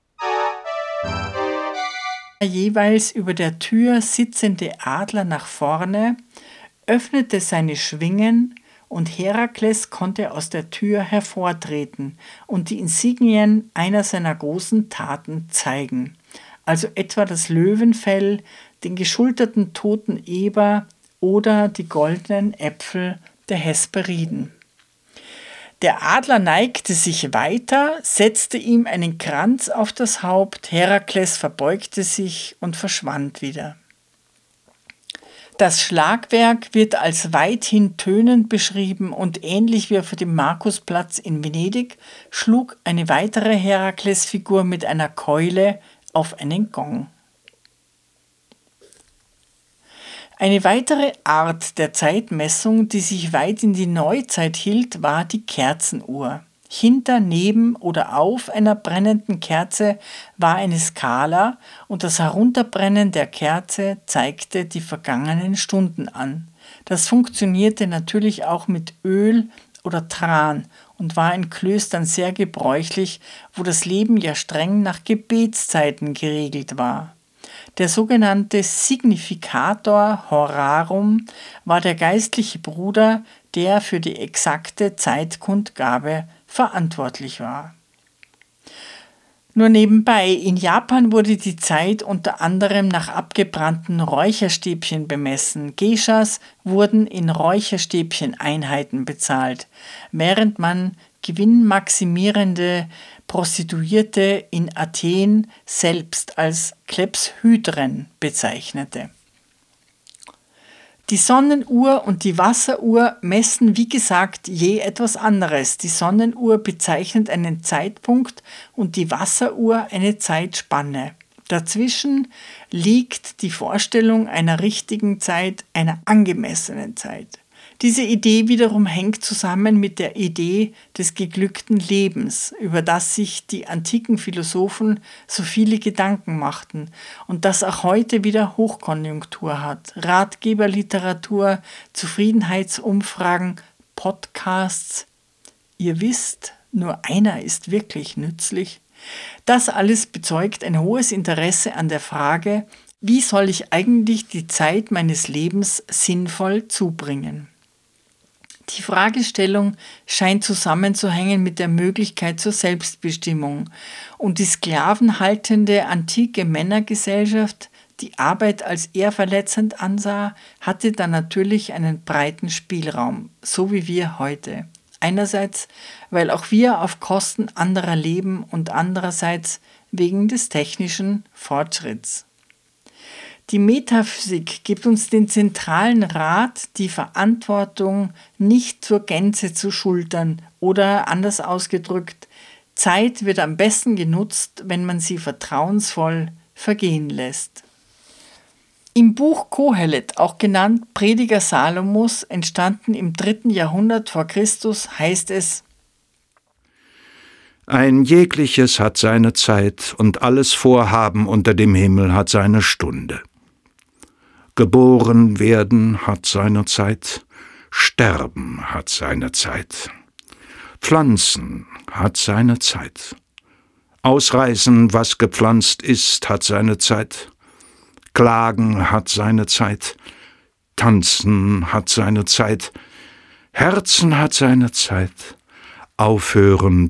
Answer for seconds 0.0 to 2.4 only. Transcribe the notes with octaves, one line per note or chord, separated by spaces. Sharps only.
F#4 A4 D5 G#5 A#5 D#6
D5 E5
E2 G2 E6 G6 D7
D#4 G4 C5 D5
F#5 D6 B6 C7